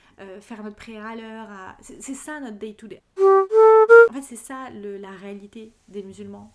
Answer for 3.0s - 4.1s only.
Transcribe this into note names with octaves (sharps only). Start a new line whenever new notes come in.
G4
A4
A#4